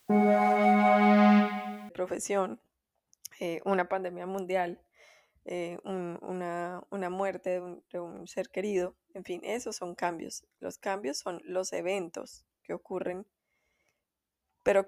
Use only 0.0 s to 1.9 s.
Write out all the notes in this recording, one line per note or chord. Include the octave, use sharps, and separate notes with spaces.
G#3 F#5